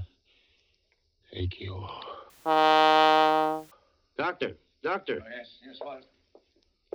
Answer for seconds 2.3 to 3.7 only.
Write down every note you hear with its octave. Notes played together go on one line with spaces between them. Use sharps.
D#3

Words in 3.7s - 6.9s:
Doctor, doctor. Oh, yes, yes, what?